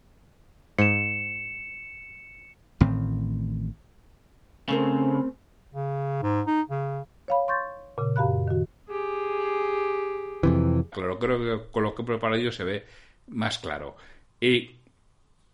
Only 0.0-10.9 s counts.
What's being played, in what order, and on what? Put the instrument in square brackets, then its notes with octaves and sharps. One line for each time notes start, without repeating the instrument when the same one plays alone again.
[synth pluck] G#2 [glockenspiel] C#7 E7
[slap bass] A1 A2 D#3 C4
[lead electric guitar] C#3 [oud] A3 C4 A#4
[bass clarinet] C#3
G#2
D#4
C#3
[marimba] C#5 F5 B5
C6 C#6 G6 A6
A#2 C#3
F#2 G4 F5 B5 F#6
D#3 F#4
[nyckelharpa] G4 G#4
[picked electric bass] F2 C3 E3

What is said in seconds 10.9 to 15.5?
claro. Creo que con lo que he preparado yo se ve más claro. Y